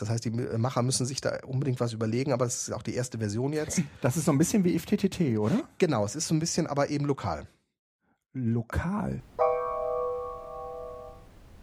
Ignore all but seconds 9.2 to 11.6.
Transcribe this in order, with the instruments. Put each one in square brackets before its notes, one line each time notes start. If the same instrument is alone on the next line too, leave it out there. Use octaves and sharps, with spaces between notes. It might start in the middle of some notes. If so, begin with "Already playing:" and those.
[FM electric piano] B4 D#5 E5 G5 C#6 D6